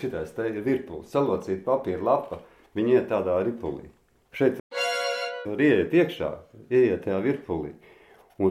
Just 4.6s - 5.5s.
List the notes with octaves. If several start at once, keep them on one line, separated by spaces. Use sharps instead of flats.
B4 C#5 F5 F6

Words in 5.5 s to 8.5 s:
var ieiet iekšā, ieiet tajā virpulī. Un